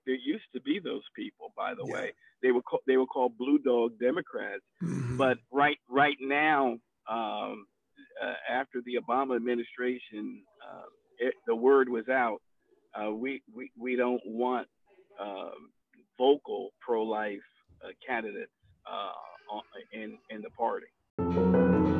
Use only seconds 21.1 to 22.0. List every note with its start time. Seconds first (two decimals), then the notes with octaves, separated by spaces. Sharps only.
21.19 F2 A4
21.37 F#3 A#4
21.54 F2 B4
21.72 D#2 A4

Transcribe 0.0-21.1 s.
There used to be those people, by the yeah. way. They were call, they were called blue dog Democrats, mm-hmm. but right right now um, uh, after the Obama administration, uh, it, the word was out. Uh, we, we we don't want um, vocal pro-life uh, candidates uh, in in the party.